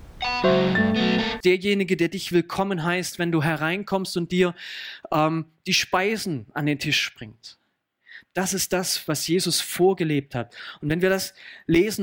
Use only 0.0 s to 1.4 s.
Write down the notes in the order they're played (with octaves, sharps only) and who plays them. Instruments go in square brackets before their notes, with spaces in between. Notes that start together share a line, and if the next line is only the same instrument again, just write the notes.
[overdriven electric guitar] F#5 B5
[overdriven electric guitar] C#2 F#3 [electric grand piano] F#4 C5 E5
[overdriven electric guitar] G2 [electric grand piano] A3 A6
[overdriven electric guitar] F#3 B3
A#3 A4